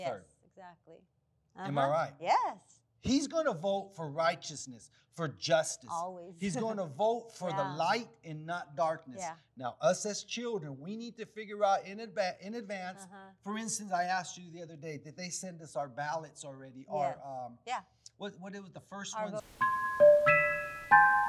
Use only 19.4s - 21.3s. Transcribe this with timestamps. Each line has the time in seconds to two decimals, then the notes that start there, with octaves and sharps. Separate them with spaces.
19.61 C6 G#6
20.00 D5
20.26 E6 G#6 B6 D#7 E7
20.91 G#5 A#5 C6 G6 A6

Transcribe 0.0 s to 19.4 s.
Yes, exactly. Am I Uh-huh. right? Yes. He's going to vote for righteousness, for justice. Always. He's going to vote for the light and not darkness. Yeah. Now, us as children, we need to figure out in, adva- in advance. Uh-huh. For instance, I asked you the other day, did they send us our ballots already? Yes. Our, um, Yeah. What, what it was the first Our ones?